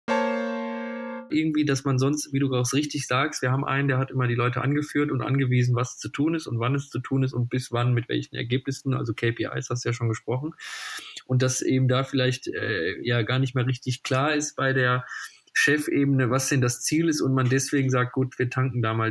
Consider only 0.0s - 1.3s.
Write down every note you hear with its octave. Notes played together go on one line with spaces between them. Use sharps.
A#3 C5 C#5 A5